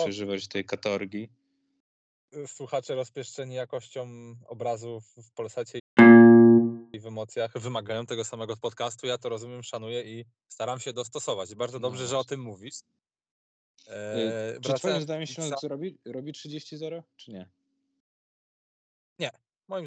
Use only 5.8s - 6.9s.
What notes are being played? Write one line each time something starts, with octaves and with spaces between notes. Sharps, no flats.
A#2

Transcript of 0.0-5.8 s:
przeżywać tej katorgi. Słuchacze rozpieszczeni jakością obrazu w- Polsacie